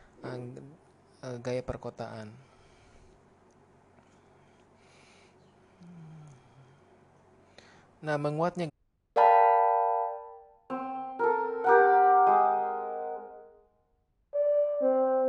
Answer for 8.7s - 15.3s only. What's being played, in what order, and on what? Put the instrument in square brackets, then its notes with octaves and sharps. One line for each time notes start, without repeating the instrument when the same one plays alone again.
[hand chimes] A#4 D5 F5 G5 A5 B5
[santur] C4
A4 A#4
G4 A#4 F#5
G#3
[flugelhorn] D5
C4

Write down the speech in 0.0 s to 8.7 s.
uh, gaya perkotaan. Nah, menguatnya